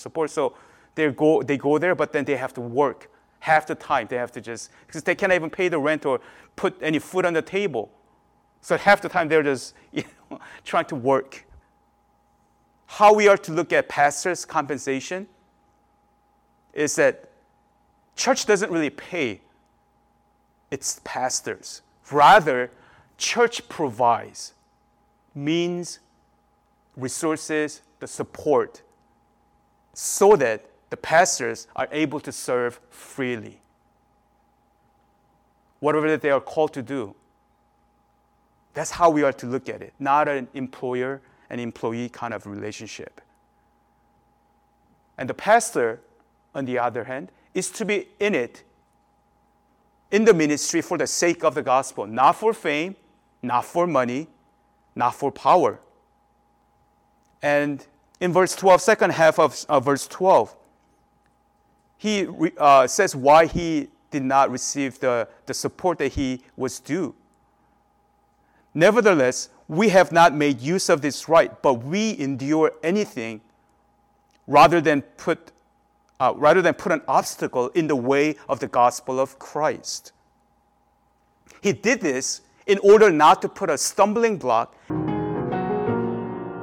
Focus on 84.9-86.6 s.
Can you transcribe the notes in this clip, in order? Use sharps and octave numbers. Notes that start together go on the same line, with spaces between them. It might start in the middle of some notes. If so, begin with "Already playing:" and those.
Already playing: E1 D#2 D#3 F#3
G#3 G#4
C#2 B2 F#3
F#3 F#4
G#3 G#4
A#1 A#2 F#3 A#3 A#4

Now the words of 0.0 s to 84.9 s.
support. So they go, they go there, but then they have to work half the time. They have to just, because they can't even pay the rent or put any food on the table. So half the time they're just you know, trying to work. How we are to look at pastors' compensation is that church doesn't really pay its pastors. Rather, church provides means, resources, the support so that the pastors are able to serve freely. Whatever that they are called to do. That's how we are to look at it, not an employer and employee kind of relationship. And the pastor, on the other hand, is to be in it, in the ministry for the sake of the gospel, not for fame, not for money, not for power. And in verse 12, second half of uh, verse 12, he uh, says why he did not receive the, the support that he was due. Nevertheless, we have not made use of this right, but we endure anything rather than put, uh, rather than put an obstacle in the way of the gospel of Christ. He did this in order not to put a stumbling block